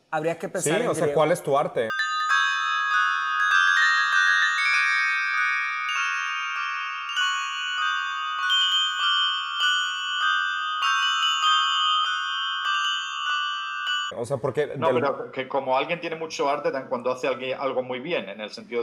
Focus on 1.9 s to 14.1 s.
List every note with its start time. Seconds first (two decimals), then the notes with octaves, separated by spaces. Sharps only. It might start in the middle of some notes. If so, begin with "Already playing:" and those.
Already playing: D#6 G6
1.99 A6
2.20 A6
2.29 C#6 E6 G6 G#6
2.91 D#6 F#6
3.40 G#6
3.51 D6 F6 G6
3.67 G#6
3.77 A#6
3.82 A6
3.98 G#6
4.13 D6 F#6 G6
4.27 G#6
4.42 A6
4.58 C#7
4.65 D7
4.74 D6 F#6 D#7
5.34 D#6 F#6
5.89 F7
5.95 C#6 F6 E7
6.56 D6 F6
7.09 F7
7.17 C#6 F#6 F#7
7.78 D#6 G6
8.39 C#6 F#6
8.50 G7
8.61 F#7
8.72 G7
8.99 D6 F6
9.60 D6 F#6 F#7
10.21 D#6 G6
10.82 C#6 E6 G6 F7
11.03 F#7
11.23 F#7
11.43 D#6 G6 G7
12.05 D#6 F#6
12.65 D6 G6 F#7
12.75 F7
12.85 F#7
13.26 D6 F#6
13.87 D6 F#6 F#7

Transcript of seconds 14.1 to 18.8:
O sea, porque... No, del... pero que como alguien tiene mucho arte cuando hace algo muy bien, en el sentido